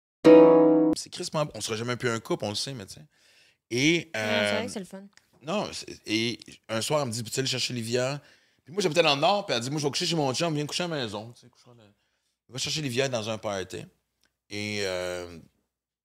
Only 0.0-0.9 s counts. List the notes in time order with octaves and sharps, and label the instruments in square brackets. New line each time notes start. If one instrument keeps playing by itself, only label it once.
[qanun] E3 F#3 C#4 D#4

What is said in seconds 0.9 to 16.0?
Chris, on sera jamais plus un couple, on le sait, mais tu sais. Et. Euh, c'est vrai que c'est le fun. non, et un soir, elle me dit, peux-tu aller chercher Livia? Puis moi, j'habitais dans le Nord, puis elle dit, moi, je vais coucher chez mon chum, viens coucher à la maison. Tu sais, va chercher Livia dans un party. Et euh,